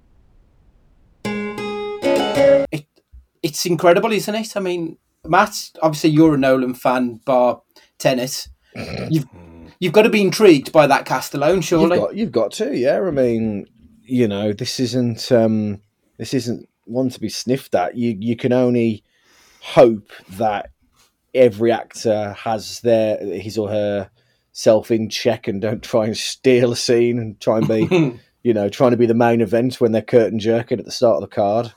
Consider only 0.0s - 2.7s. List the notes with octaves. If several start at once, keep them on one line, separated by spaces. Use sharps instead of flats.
G#3
G#4
F3 B3 C#4 D#5
G#3 A4 F5 F#5
E2 D#3 C#4 G#4 C5 C#5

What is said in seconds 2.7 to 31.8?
It it's incredible, isn't it? I mean, Matt, obviously you're a Nolan fan, bar Tenet. You've you've got to be intrigued by that cast alone, surely. You've got, you've got to, yeah. I mean, you know, this isn't um, this isn't one to be sniffed at. You you can only hope that every actor has their his or her self in check and don't try and steal a scene and try and be you know trying to be the main event when they're curtain jerking at the start of the card.